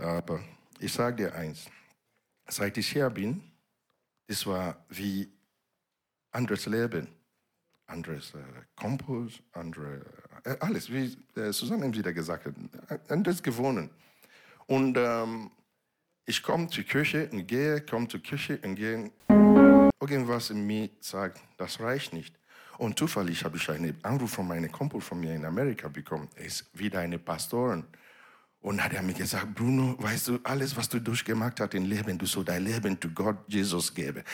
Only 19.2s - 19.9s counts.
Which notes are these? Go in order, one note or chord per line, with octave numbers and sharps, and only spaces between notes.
G#3
C#4